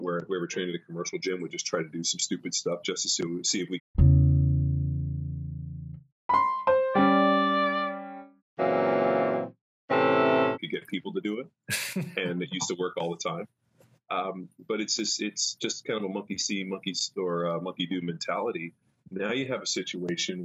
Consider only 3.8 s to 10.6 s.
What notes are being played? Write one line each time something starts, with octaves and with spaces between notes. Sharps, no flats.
E2 C#3
B5 C6
C5
G3 C#4 D5
A#2 C#3 E3 F#3 A#3 C4
A2 C3 E3 C4 C#4 A4